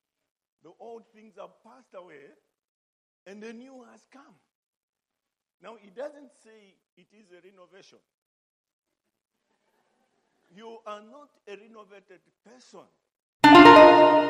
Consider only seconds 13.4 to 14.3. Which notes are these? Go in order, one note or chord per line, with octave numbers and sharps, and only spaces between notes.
D4
F4
A#4
D#5